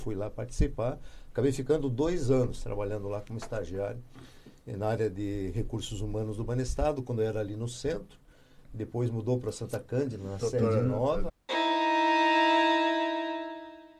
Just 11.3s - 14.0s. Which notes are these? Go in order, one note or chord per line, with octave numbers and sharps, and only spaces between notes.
D#4 E4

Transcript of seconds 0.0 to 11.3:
fui lá participar. Acabei ficando dois anos trabalhando lá como estagiário na área de recursos humanos do Banestado, quando eu era ali no centro. Depois mudou para Santa Cândida, na sede nova.